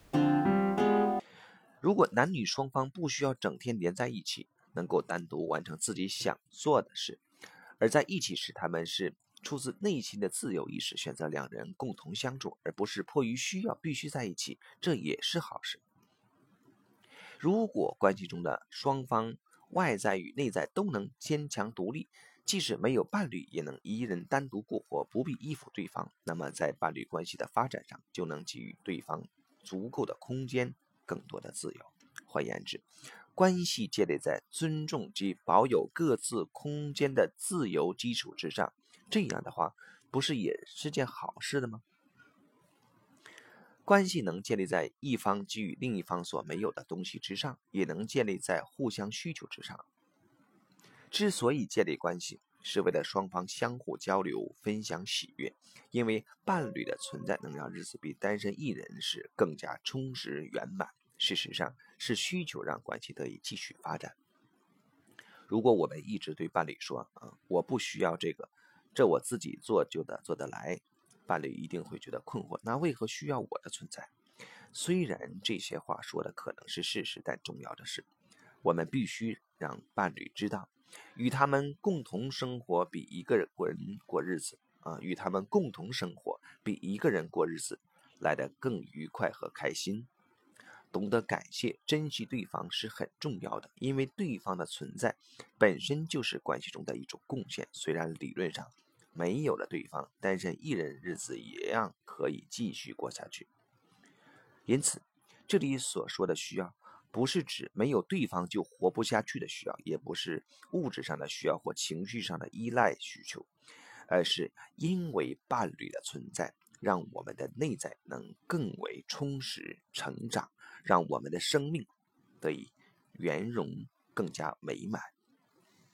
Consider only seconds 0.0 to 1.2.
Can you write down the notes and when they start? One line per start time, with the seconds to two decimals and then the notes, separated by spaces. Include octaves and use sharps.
0.13 D3 F3 C4 F4
0.45 G3
0.77 G3 G#3 B3 F4